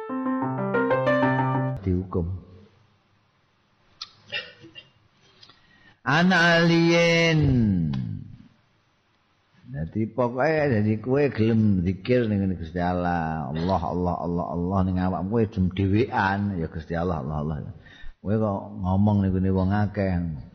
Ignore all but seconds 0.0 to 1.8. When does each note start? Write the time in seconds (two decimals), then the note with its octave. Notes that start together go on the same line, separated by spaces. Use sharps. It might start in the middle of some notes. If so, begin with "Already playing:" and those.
Already playing: A4
0.09 C4
0.26 C4
0.42 C3
0.58 G3
0.74 C4 A#4
0.90 C3 C5
1.06 C4 D5
1.22 C3
1.38 C3
1.54 C3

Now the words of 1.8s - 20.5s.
dihukum Ana alien Jadi pokoknya jadi kue gelem zikir dengan Gusti Allah. Allah Allah Allah Allah ning awak kowe jem dhewean ya Gusti Allah Allah Allah. Kowe kok ngomong ning ngene wong akeh